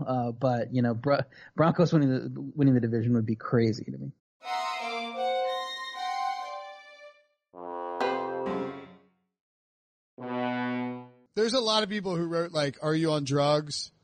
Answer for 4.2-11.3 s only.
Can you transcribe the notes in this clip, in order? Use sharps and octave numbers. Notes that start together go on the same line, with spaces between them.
E5 F#5 A#5 C6 D#6 E6
A#3 F5 D6
C5 F#5
C6 A#6
F#5 G5 C6
D5
F2
C3 G4 B4 C5
F#2 C#3
B2